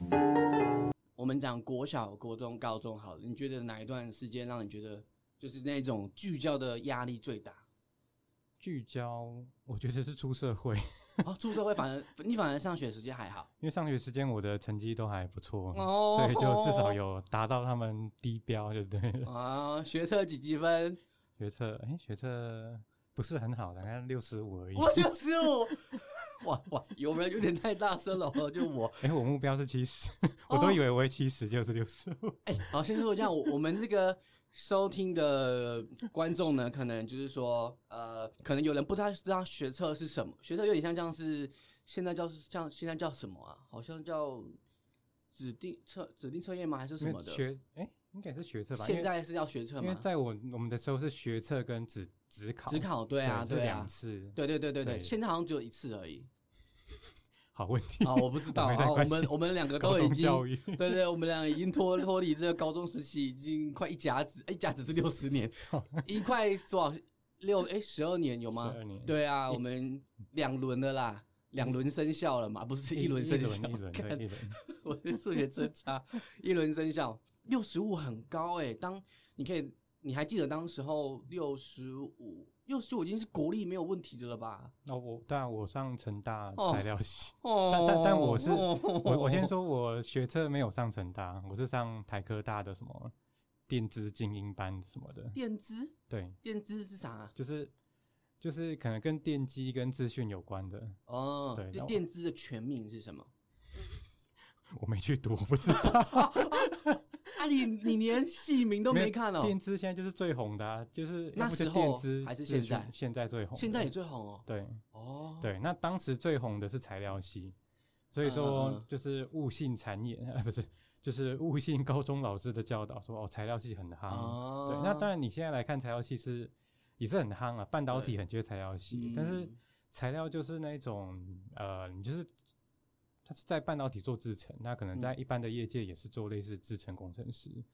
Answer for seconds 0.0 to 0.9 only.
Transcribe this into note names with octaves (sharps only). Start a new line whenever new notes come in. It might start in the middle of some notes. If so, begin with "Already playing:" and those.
Already playing: F2
D3 G#4
A#4
A4
B2 G#4